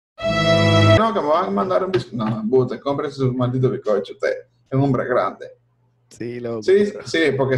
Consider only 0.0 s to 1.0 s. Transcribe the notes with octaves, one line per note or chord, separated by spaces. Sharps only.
G#1 G#2 E3 E5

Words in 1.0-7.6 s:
no, que me van a mandar un bizcocho. No, bute, compre su maldito bicocho. Usted es un hombre grande. Sí, lo Sí, sí, porque